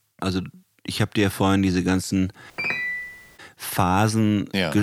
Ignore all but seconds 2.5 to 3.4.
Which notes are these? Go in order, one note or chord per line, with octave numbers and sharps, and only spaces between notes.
D7
D#7
B6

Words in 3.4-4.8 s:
Phasen, Ja.